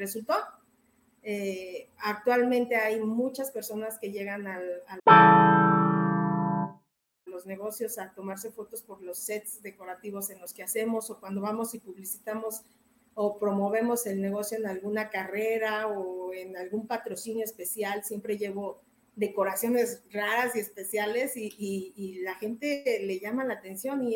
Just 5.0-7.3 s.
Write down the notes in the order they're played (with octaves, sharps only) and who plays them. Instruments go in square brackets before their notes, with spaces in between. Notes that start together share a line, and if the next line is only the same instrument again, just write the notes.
[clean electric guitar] C#3 E3 G3 G#4 A4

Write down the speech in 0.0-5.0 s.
resultó. Eh, actualmente hay muchas personas que llegan a